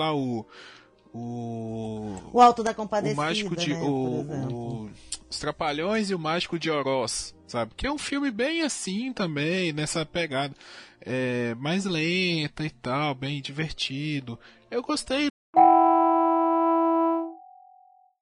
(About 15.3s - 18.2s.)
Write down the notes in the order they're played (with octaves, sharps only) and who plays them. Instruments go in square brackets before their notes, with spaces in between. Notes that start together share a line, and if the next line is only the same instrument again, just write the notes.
[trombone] E4 [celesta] F#5 G5